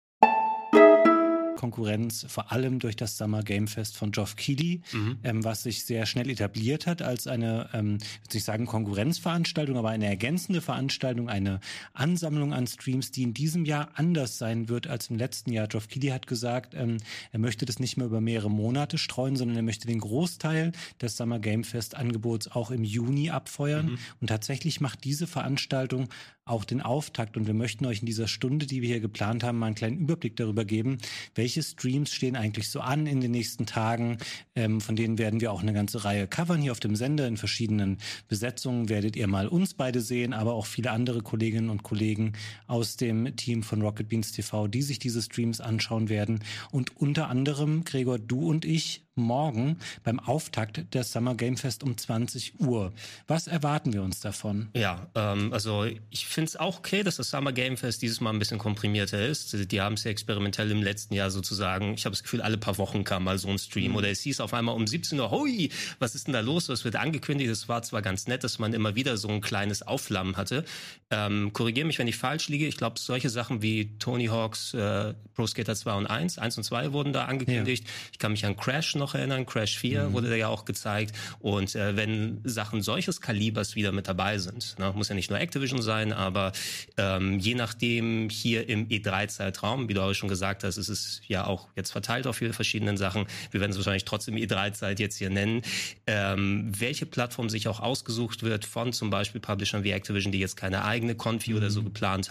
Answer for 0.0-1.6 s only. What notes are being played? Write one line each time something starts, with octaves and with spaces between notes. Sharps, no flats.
A5
D#4 G#4 E5
E4